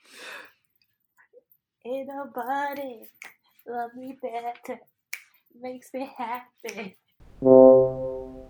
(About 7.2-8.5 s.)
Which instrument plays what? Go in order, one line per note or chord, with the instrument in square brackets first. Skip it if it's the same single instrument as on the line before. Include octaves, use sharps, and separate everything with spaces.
[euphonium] C3